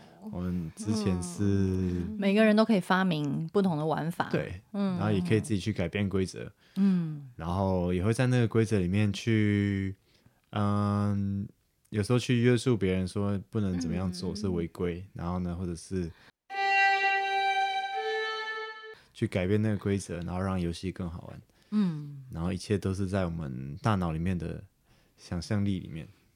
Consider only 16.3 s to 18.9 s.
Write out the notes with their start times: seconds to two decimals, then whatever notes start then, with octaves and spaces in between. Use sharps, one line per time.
16.54 G4
17.20 G5
17.96 A4